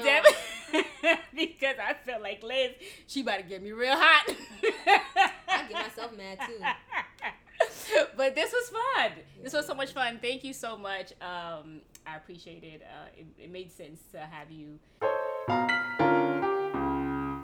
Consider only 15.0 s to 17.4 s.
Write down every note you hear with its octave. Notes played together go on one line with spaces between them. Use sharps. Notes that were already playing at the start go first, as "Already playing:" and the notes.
A4 C5 C#5 D#5
B2 F5 A#5
F6 B6 F#7
D3 C#4 F4 A#4
G4
C#2 C#3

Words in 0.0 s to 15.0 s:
Um, definitely because I feel like Liz, she about to get me real hot. I get myself mad too. but this was fun. This was so much fun. Thank you so much. Um, I appreciate it. Uh, it. It made sense to have you